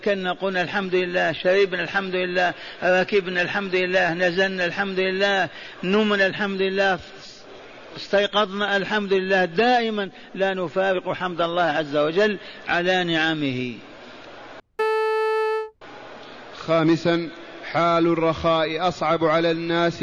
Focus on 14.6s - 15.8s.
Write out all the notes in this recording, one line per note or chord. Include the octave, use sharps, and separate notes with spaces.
A4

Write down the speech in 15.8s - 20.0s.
خامسا حال الرخاء أصعب على الناس